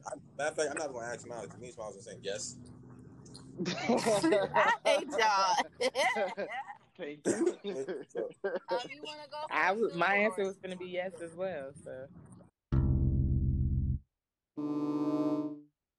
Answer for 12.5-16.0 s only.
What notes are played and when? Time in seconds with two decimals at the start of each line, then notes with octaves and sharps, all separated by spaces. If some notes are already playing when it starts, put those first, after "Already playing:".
12.72 E1 C2
14.58 B2 D3 D#4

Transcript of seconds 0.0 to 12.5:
I, matter of fact, I'm not going to ask Miles. Me and Miles are saying yes. I hate y'all. Thank you. So, um, you want to go? I first, was, my answer was going to be yes as well. So